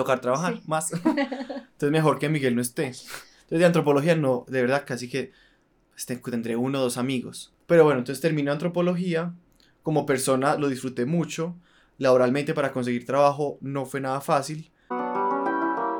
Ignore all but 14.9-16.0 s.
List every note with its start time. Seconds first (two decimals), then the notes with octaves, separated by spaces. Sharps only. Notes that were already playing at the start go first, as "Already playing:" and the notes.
Already playing: F#3 B3 F#5
14.99 D4
15.15 G3
15.30 C#4
15.46 E4 G5
15.62 E4
15.77 A#3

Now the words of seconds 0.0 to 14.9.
tocar trabajar sí. más. Entonces mejor que Miguel no esté. Entonces de antropología no, de verdad casi que pues, te- tendré uno o dos amigos. Pero bueno, entonces termino antropología. Como persona lo disfruté mucho. Laboralmente para conseguir trabajo no fue nada fácil.